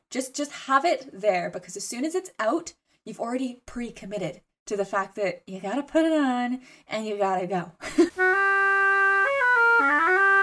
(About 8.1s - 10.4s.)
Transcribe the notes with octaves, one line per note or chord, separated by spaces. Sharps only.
F#4
G4
C#5
B4
A#4
C#4
D4
E4
F#4
G4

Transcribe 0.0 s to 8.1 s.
Just just have it there because as soon as it's out, you've already pre-committed to the fact that you got to put it on and you got to go.